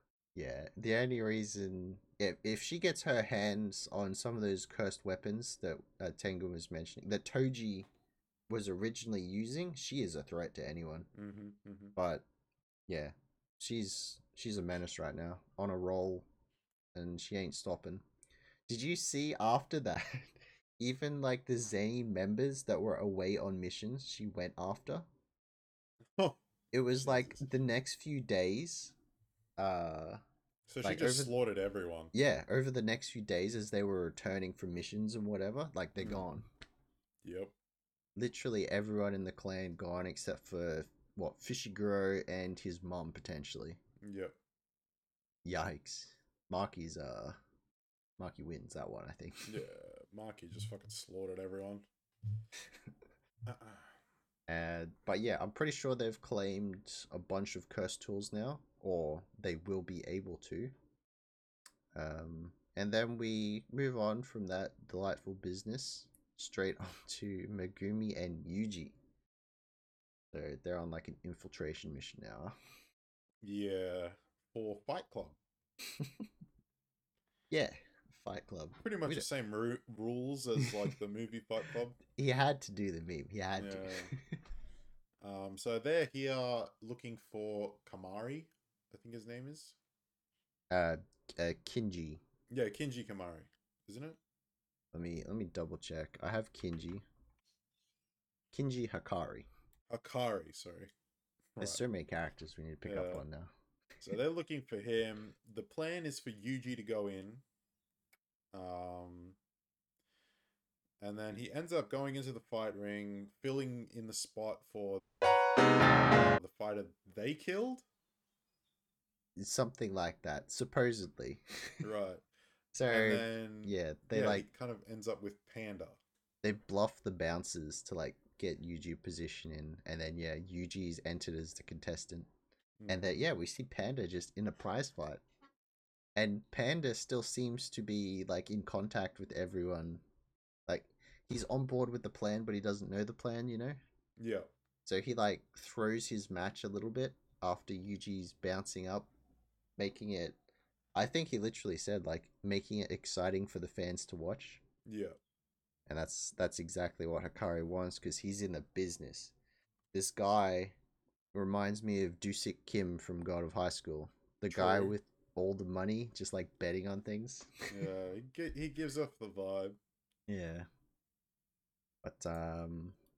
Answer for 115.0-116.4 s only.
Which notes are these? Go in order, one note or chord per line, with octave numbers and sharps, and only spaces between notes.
B4 C#5 F#5 A#5
C3 G#3 B3 D#4
D#1 A1 C3 D#4 G4 A6
F#1 A#2 G#3 F4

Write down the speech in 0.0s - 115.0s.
yeah. The only reason if if she gets her hands on some of those cursed weapons that uh, Tengu was mentioning, that Toji was originally using, she is a threat to anyone. Mm-hmm, mm-hmm. But yeah, she's she's a menace right now on a roll, and she ain't stopping. Did you see after that? Even like the Zenin members that were away on missions, she went after. Oh, It was like the next few days. Uh, so Like, she just over- slaughtered everyone. yeah, over the next few days as they were returning from missions and whatever, like they're Mm. gone. Yep. Literally everyone in the clan gone except for what Fushiguro and his mom potentially. Yep. Yikes. Maki's uh Maki wins that one, I think. Yeah. Maki just fucking slaughtered everyone. Uh-uh. Uh, but yeah, I'm pretty sure they've claimed a bunch of curse tools now, or they will be able to. Um, and then we move on from that delightful business straight on to Megumi and Yuji. So they're on like an infiltration mission now. Yeah. For Fight Club. Yeah, Fight Club. Pretty much We the don't- same ru- rules as like the movie Fight Club. He had to do the meme. He had to. Um, so they're here looking for Kamari, I think his name is. uh, uh, Kinji. Yeah, Kinji Kamari, isn't it? Let me let me double check. I have Kinji. Kinji Hakari. Hakari, sorry. There's Right. so many characters we need to pick up Yeah. on now. So they're looking for him. The plan is for Yuji to go in. Um and then he ends up going into the fight ring, filling in the spot for